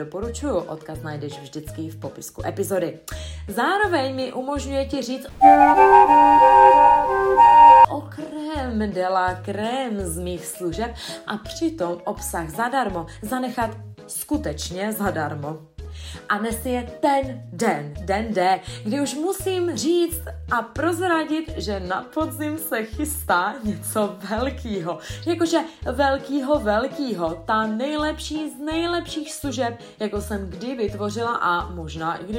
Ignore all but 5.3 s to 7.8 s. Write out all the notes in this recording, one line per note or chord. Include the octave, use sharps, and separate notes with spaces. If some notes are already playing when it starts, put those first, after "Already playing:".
D4 F5 G5
F#5 G#5
A#5
G4 C5 G5 A5
G#5 A#5
D4 G#5 A#5
G4 C5
D4
G4 C5
D4 G#5 A#5
C5